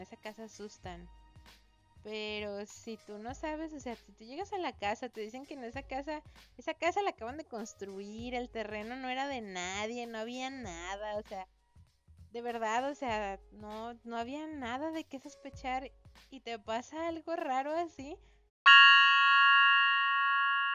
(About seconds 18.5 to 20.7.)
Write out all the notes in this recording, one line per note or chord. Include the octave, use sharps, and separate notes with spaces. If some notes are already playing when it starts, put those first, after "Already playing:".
C#6 F6 G#6 A#6 F7 F#7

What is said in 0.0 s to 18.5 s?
esa casa asustan. Pero si tú no sabes, o sea, si tú llegas a la casa, te dicen que en esa casa, esa casa la acaban de construir, el terreno no era de nadie, no había nada, o sea, de verdad, o sea, no, no había nada de qué sospechar y te pasa algo raro así,